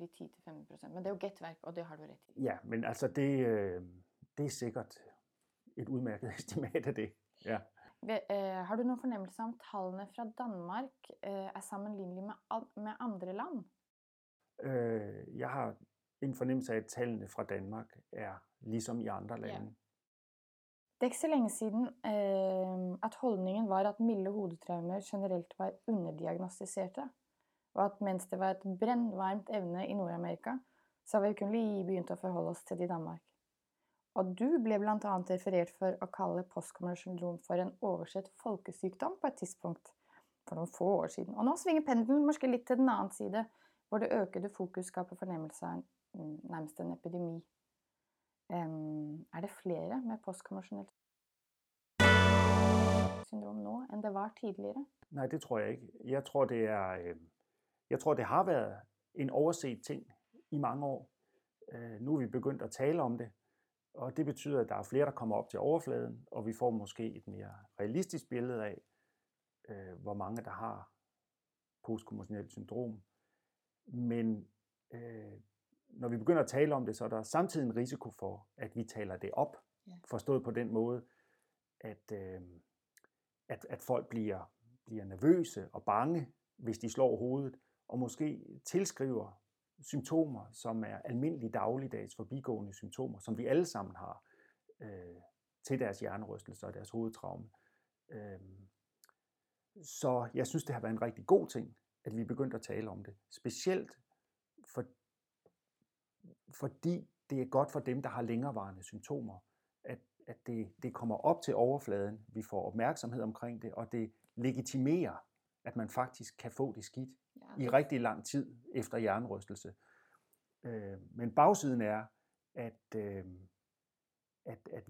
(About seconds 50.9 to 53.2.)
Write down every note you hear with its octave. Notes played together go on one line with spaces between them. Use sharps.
F#2 A3 A4 B4 D5